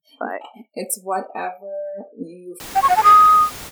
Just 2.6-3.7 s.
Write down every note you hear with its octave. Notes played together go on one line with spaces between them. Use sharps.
G5
C#6
F#5
A5
D#6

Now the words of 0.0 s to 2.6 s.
But it's whatever you